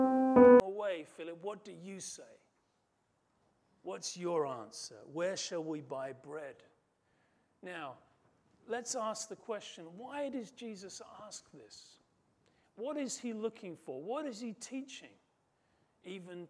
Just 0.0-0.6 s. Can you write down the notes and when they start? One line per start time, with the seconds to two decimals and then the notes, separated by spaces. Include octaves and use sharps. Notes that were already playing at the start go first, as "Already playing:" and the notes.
Already playing: C4
0.36 B3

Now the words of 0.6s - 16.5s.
away. Philip, what do you say? What's your answer? Where shall we buy bread? Now, let's ask the question why does Jesus ask this? What is he looking for? What is he teaching, even